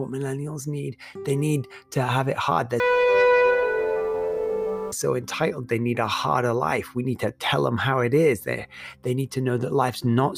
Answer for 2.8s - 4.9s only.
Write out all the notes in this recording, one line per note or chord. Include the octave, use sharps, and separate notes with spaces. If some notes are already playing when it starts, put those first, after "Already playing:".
Already playing: B4
F2
G3
C3
C3
F2 A4
F2
G3
F2
E2
G3
G3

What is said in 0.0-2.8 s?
what millennials need? They need to have it hard. They're